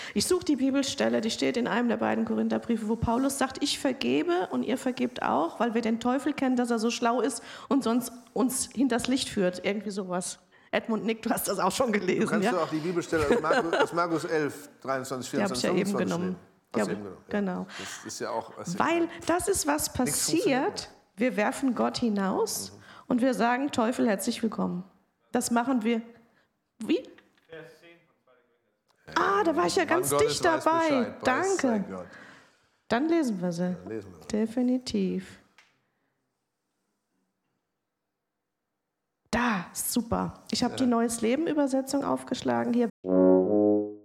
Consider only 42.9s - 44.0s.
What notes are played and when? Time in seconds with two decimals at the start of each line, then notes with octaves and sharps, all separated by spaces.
43.06 F#2
43.45 G#2